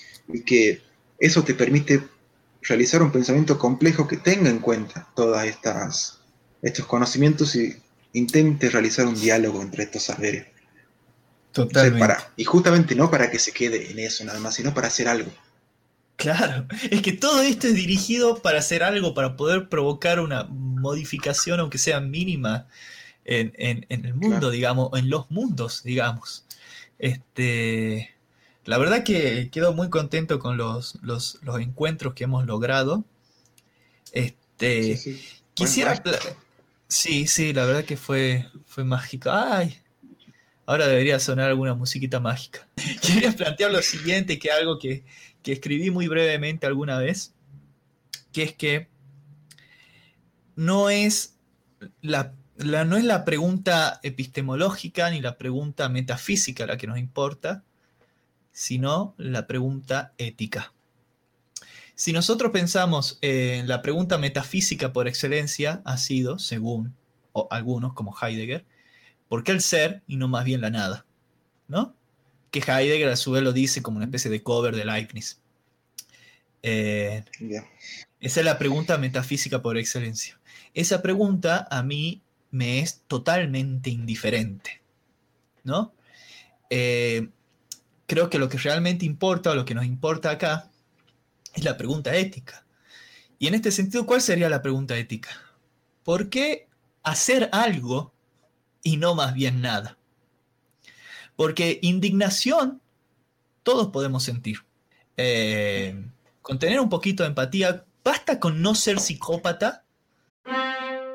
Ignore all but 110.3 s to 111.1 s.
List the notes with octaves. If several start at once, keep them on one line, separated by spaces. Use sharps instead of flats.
C4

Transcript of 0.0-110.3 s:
y que eso te permite realizar un pensamiento complejo que tenga en cuenta todas estas estos conocimientos y intente realizar un diálogo entre estos saberes. Totalmente. y justamente no para que se quede en eso nada más, sino para hacer algo. Claro, es que todo esto es dirigido para hacer algo, para poder provocar una modificación, aunque sea mínima, en, el mundo, digamos, en los mundos, digamos. Este, la verdad que quedo muy contento con los, los, encuentros que hemos logrado. Este, quisiera... Sí, sí, la verdad que fue, fue mágico. Ay, ahora debería sonar alguna musiquita mágica. Quería plantear lo siguiente, que algo que, que escribí muy brevemente alguna vez, que es que no es la no es la pregunta epistemológica ni la pregunta metafísica la que nos importa, sino la pregunta ética. Si nosotros pensamos en la pregunta metafísica por excelencia, ha sido, según algunos como Heidegger, ¿por qué el ser y no más bien la nada? ¿No? Que Heidegger a su vez lo dice como una especie de cover de Leibniz. Eh, esa es la pregunta metafísica por excelencia. Esa pregunta a mí me es totalmente indiferente, ¿no? Eh, creo que lo que realmente importa o lo que nos importa acá es la pregunta ética. Y en este sentido, ¿cuál sería la pregunta ética? ¿Por qué hacer algo y no más bien nada? Porque indignación todos podemos sentir. Eh, con tener un poquito de empatía, basta con no ser psicópata